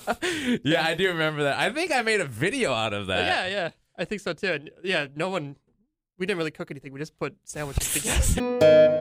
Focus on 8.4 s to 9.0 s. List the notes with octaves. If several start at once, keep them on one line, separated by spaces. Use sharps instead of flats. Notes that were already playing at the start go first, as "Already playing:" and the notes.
Already playing: B3
D#3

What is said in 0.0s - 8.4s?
yeah, I do remember that. I think I made a video out of that. yeah, yeah. I think so too. And yeah, no one we didn't really cook anything. We just put sandwiches together.